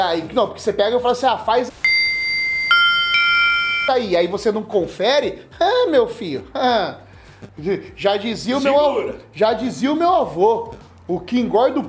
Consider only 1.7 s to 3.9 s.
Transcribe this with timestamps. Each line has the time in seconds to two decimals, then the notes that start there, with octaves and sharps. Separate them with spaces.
1.84 C7
2.71 F6
3.14 D7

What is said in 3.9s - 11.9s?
aí, aí você não confere, ah, meu filho, ah. já dizia o meu avô, já dizia o meu avô, o que engorda o